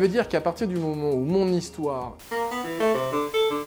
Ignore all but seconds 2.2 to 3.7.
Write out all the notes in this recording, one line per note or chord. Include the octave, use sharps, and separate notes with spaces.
A#3
B3
E3
A3
C3
D3
A4
D3